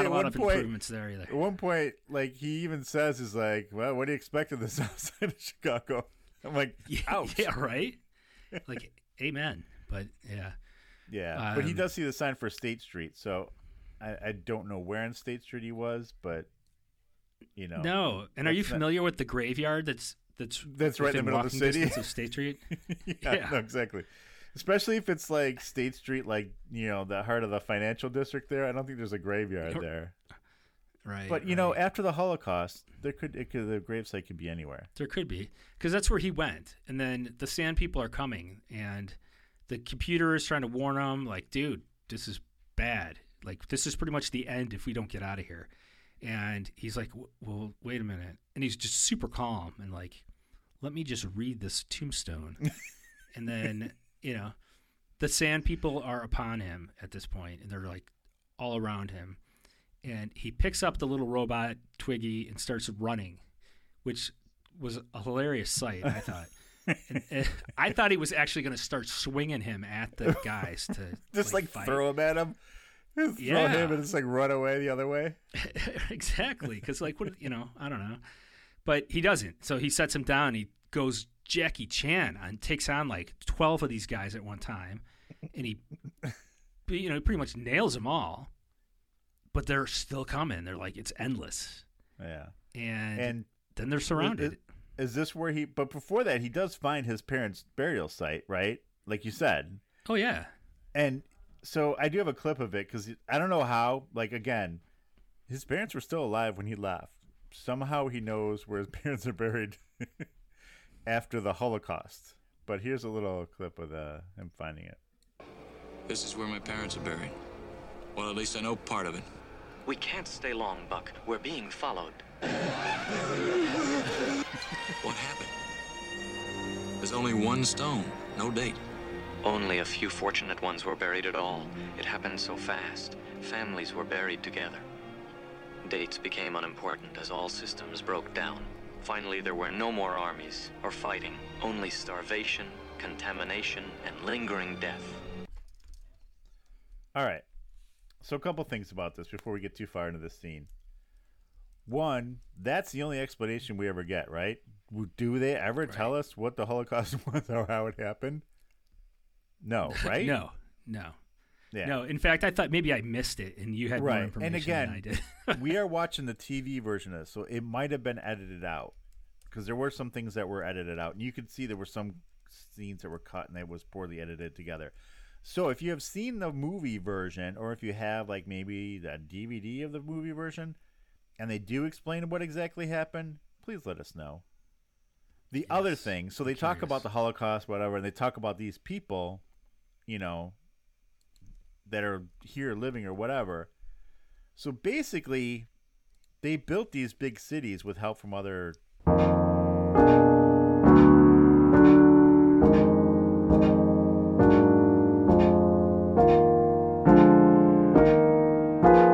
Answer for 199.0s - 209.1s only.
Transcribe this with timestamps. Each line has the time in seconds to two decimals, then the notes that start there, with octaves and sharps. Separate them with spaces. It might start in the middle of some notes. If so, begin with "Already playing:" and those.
199.07 F2 D#3 A#3
199.95 B2 A#3 D4 G#4
200.83 D2 D3 F#3 B3
201.73 D3 F#3 D4
202.61 F2 D#3 G#3 D#4 A#4
203.49 F2 D#3 G#3 D#4
204.38 G#2 F#3 A#3 D4 G#4
205.28 F2 F3 G#3
206.16 D#3 A#3 F4
207.05 D3 F3 G#3
207.94 D#3 A#3 D#4 A#4
208.83 F3 A#3 F4 G#4 B4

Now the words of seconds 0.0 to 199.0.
not a lot of point- improvements there either At one point, like he even says, "Is like, well, what do you expect of the south side of Chicago?" I'm like, ouch. yeah right like amen but yeah Yeah, but he Um, does see the sign for State Street, so I, I don't know where in State Street he was, but you know, no and are you That's not- familiar with the graveyard that's that's That's right in the middle of the city. of state street yeah, Yeah. no, exactly. Especially if it's like State Street, like you know, the heart of the financial district. There, I don't think there's a graveyard there. right But you know, after the Holocaust, there could it could the gravesite could be anywhere. There could be, because that's where he went. And then the sand people are coming, and the computer is trying to warn him, like, dude, this is bad. Like, this is pretty much the end if we don't get out of here. And he's like, well, wait a minute. And he's just super calm and like, let me just read this tombstone. and then, you know, the sand people are upon him at this point, and they're like all around him. And he picks up the little robot Twiki and starts running which was a hilarious sight. I thought. and, and I thought he was actually going to start swinging him at the guys to Just like, fight. throw him at him, Just throw Yeah. him, and just like run away the other way. exactly because like what you know I don't know, but he doesn't. So he sets him down. He goes Jackie Chan and takes on like twelve of these guys at one time, and he you know pretty much nails them all. But they're still coming. They're like it's endless, Yeah, and, and then they're surrounded. Is, is this where he? But before that, he does find his parents' burial site, right? Like you said, oh yeah, and so I do have a clip of it because I don't know how. Like again, his parents were still alive when he left. Somehow he knows where his parents are buried after the Holocaust. But here's a little clip of the, him finding it. This is where my parents are buried. Well, at least I know part of it. We can't stay long, Buck. We're being followed. What happened? There's only one stone, no date. Only a few fortunate ones were buried at all. It happened so fast. Families were buried together. Dates became unimportant as all systems broke down. Finally, there were no more armies or fighting, only starvation, contamination, and lingering death. All right. So a couple things about this before we get too far into this scene. One, that's the only explanation we ever get, right? Do they ever tell us what the Holocaust was or how it happened? No, right? no, no. Yeah. No, in fact, I thought maybe I missed it, and you had more right. information And than I again, did. we are watching the TV version of this, so it might have been edited out because there were some things that were edited out, and you could see there were some scenes that were cut and they was poorly edited together. So if you have seen the movie version, or if you have like maybe the DVD of the movie version, and they do explain what exactly happened, please let us know. The other thing, so they talk curious. about the Holocaust, whatever, and they talk about these people, you know, that are here living or whatever. So basically, they built these big cities with help from other